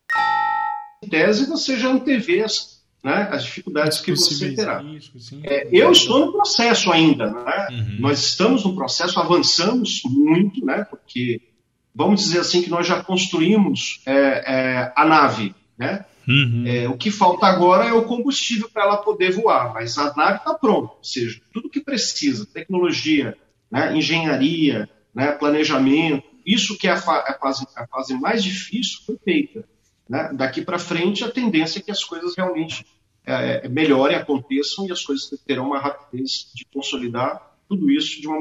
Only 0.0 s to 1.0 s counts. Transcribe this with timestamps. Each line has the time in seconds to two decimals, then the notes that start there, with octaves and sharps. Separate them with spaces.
0.10 A#6
0.12 E6
0.15 A5
0.18 G#5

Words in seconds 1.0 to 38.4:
tese, você já antevê as, né, as dificuldades que você terá. É, eu estou no processo ainda, né? uhum. nós estamos no processo, avançamos muito, né, porque vamos dizer assim que nós já construímos é, é, a nave, né? Uhum. É, o que falta agora é o combustível para ela poder voar, mas a nave está pronta, ou seja, tudo que precisa, tecnologia, né, engenharia, né, planejamento, isso que é a, fa a, fase, a fase mais difícil foi feita. Né? Daqui para frente, a tendência é que as coisas realmente é, é, melhorem, aconteçam e as coisas terão uma rapidez de consolidar tudo isso de uma